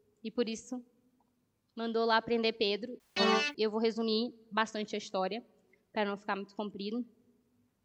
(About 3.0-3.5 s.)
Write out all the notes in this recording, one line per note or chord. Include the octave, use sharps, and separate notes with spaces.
G3 A3 F#4
D4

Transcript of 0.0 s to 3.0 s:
e por isso mandou lá prender Pedro.